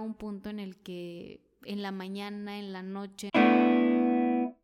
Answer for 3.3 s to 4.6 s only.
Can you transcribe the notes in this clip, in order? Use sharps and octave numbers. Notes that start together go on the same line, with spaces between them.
A3 B3 D4 E4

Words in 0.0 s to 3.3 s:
un punto en el que en la mañana, en la noche,